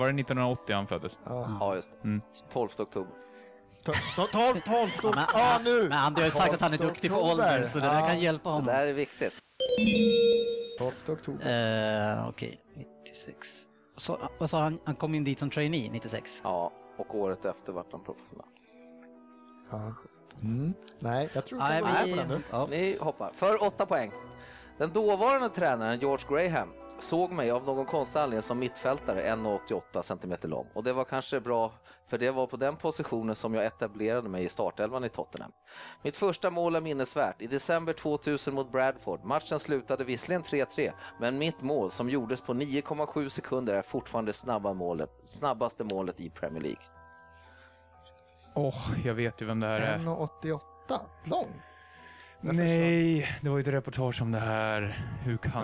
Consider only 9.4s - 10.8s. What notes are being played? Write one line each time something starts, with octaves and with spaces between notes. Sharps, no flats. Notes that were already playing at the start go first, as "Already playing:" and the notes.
C5
B4
A3
G#3
A#4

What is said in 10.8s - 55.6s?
12 oktober. Eh, Okej, 96. Så, vad sa han? Han kom in dit som trainee 96. Ja, och året efter vart han professionell. Ja. Mm. Nej, jag tror inte vi- är på den nu. ja. Ni hoppar. För 8 poäng. Den dåvarande tränaren George Graham såg mig av någon konstig anledning som mittfältare 1,88 cm lång. Och det var kanske bra, för det var på den positionen som jag etablerade mig i startelvan i Tottenham. Mitt första mål är minnesvärt. I december 2000 mot Bradford. Matchen slutade visserligen 3-3, men mitt mål som gjordes på 9,7 sekunder är fortfarande snabba målet, snabbaste målet i Premier League. Åh, jag vet ju vem det här är. 1,88 lång. Jag Nej, det var ju ett reportage om det här. Hur kan